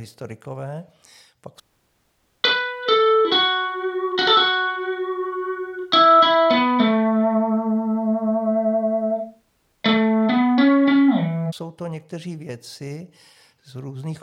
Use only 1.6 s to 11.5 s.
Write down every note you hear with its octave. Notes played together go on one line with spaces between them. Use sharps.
B4
A4
E4
F#4
F#4
A4
F#4
E4
E4
B3
A3
A3
B3
C#4
C#4
E3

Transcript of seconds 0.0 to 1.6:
historikové, pak